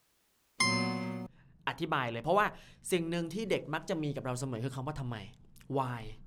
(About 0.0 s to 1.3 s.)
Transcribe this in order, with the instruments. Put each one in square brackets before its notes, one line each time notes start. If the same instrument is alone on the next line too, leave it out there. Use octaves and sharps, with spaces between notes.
[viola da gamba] A#2 F#3 B3 [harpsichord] C6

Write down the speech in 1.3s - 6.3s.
อธิบายเลย เพราะว่าสิ่งหนึ่งที่เด็กมักจะมีกับเราเสมอคือคำว่าทำไม why